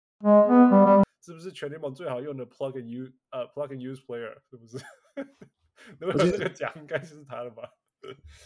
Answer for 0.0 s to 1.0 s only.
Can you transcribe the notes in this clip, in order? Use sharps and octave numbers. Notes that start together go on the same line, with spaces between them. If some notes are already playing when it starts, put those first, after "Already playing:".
G#3
B3
G3
G3